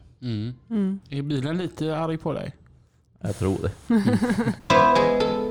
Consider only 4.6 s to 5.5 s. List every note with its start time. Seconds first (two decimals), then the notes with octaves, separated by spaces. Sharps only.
4.70 B3 E4 C5 D5
4.95 G#3 G#4
5.20 A4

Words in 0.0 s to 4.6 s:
Mm. Mm. Är bilen lite arg på dig? Jag tror det.